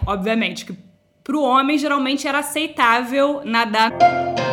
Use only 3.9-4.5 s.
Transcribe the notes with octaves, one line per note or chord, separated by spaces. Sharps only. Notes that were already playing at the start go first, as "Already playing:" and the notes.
Already playing: F2 C3
F5
C3 D#3 A#3 C5